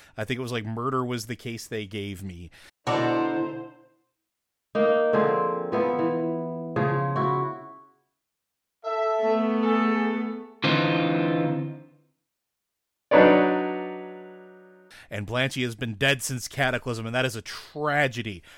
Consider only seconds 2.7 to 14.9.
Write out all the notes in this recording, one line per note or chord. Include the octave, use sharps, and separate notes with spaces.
B2 D3 E4 F#4 A4 C5 D5 A#5
A#3 D#4
D3 F3 C4 G#4
F3 B3 E4
E3
C#3 F3 G#4
E4 F#4
A4 E5
A3 B3
G#4 A4
D3 E3 C4 D#4 F4
F#3 D4 D#4 B4 C#5 D5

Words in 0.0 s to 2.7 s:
I think it was like murder was the case they gave me.